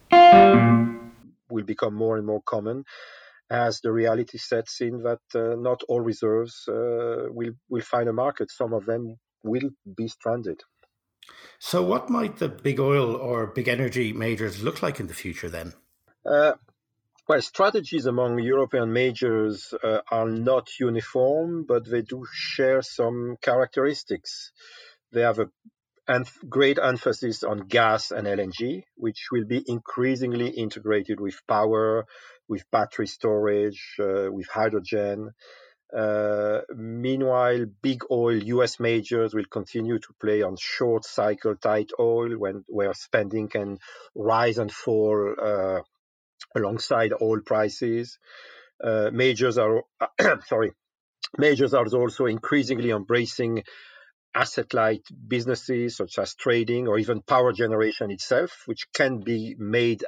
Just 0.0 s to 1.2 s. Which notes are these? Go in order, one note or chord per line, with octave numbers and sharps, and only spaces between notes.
F4
G3
A#2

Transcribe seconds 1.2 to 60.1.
will become more and more common as the reality sets in that uh, not all reserves uh, will will find a market. Some of them will be stranded. So, what might the big oil or big energy majors look like in the future then? Uh, well, strategies among European majors uh, are not uniform, but they do share some characteristics. They have a and great emphasis on gas and LNG, which will be increasingly integrated with power, with battery storage, uh, with hydrogen. Uh, meanwhile, big oil US majors will continue to play on short cycle tight oil when where spending can rise and fall uh, alongside oil prices. Majors are sorry, majors are also increasingly embracing asset light businesses such as trading or even power generation itself, which can be made